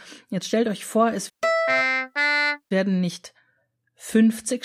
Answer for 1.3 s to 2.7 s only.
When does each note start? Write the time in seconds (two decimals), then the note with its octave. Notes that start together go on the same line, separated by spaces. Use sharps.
1.43 E5
1.68 C4
2.16 D4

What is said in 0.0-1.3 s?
Jetzt stellt euch vor, es